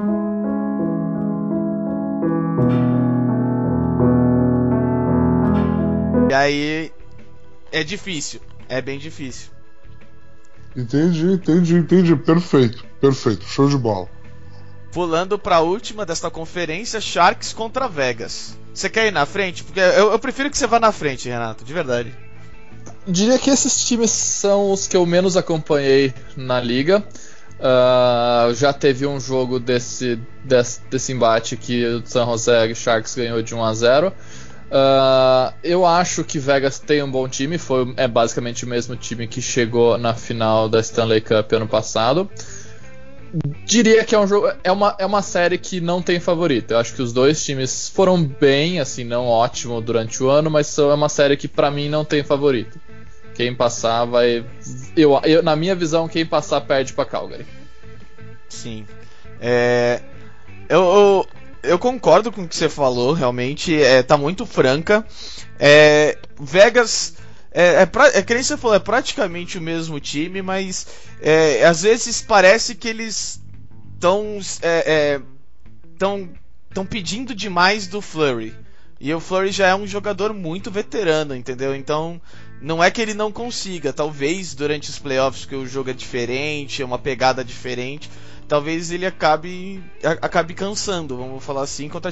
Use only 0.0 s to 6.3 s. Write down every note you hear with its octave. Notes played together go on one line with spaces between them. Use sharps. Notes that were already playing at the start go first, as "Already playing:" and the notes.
Already playing: G#3
E4
C#4
E3
G#3
E4
C#4
E3
B2
C#4
A3
E2
B2
C#4
A3
E2
G#3
E4
B3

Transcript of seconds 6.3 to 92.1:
aí é difícil, é bem difícil. Entendi, entendi, entendi. Perfeito, perfeito, show de bola. Pulando para a última desta conferência, Sharks contra Vegas. Você quer ir na frente? Porque eu, eu, prefiro que você vá na frente, Renato, de verdade. Diria que esses times são os que eu menos acompanhei na liga. Uh, já teve um jogo desse, desse, desse embate que o San Jose Sharks ganhou de 1 a 0. Uh, eu acho que Vegas tem um bom time, foi é basicamente o mesmo time que chegou na final da Stanley Cup ano passado. Diria que é um jogo, é uma, é uma série que não tem favorito. Eu acho que os dois times foram bem, assim, não ótimo durante o ano, mas é uma série que para mim não tem favorito. Quem passar vai, eu, eu, na minha visão, quem passar perde para Calgary. Sim. É, eu, eu, eu concordo com o que você falou, realmente. É, tá muito franca. É, Vegas. É, é, pra, é que nem você falou, é praticamente o mesmo time, mas é, às vezes parece que eles estão é, é, tão pedindo demais do Flurry. E o Flurry já é um jogador muito veterano, entendeu? Então, não é que ele não consiga. Talvez durante os playoffs que o jogo é diferente, é uma pegada diferente, talvez ele acabe acabe cansando, vamos falar assim, contra